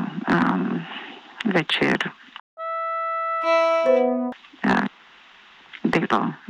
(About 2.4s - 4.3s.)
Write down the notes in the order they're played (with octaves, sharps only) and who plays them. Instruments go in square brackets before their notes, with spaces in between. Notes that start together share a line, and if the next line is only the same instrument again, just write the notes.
[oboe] E5
[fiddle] E4
[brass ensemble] B3 [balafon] C5